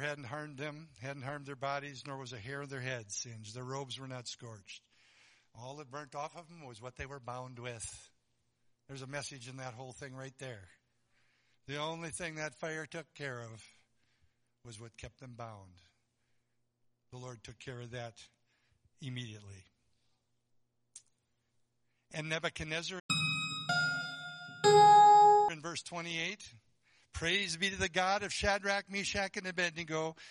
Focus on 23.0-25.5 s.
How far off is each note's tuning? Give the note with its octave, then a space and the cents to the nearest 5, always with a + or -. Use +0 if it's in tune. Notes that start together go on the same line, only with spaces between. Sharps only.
D#6 +25
F5 +25
G#4 +0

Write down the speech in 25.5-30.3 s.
in verse 28, praise be to the God of Shadrach, Meshach, and Abednego